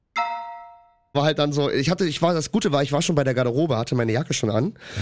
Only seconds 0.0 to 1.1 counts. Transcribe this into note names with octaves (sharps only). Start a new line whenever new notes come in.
F5 A#5 E6 C7